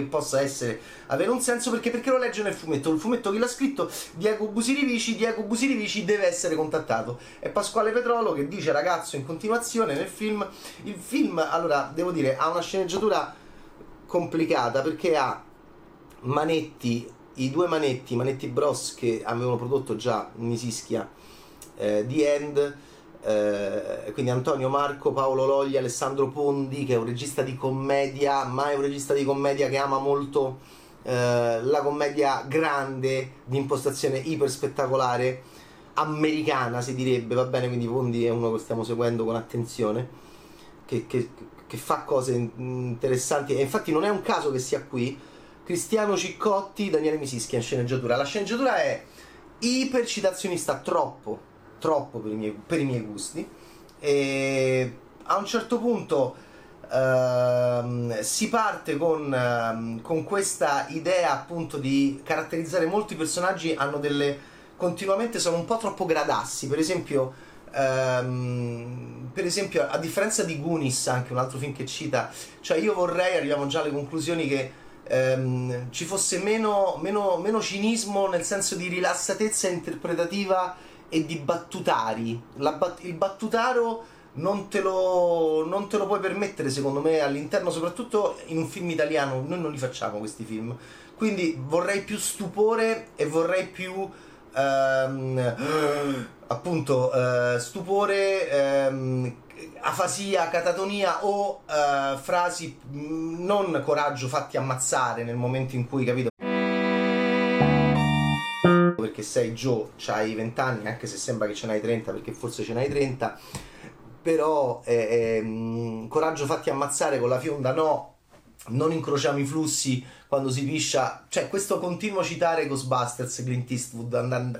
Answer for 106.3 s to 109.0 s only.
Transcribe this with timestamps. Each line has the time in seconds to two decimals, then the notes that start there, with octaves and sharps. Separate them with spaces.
106.43 G3 B3 E4
107.60 D2
107.98 A#5 D6
108.64 F3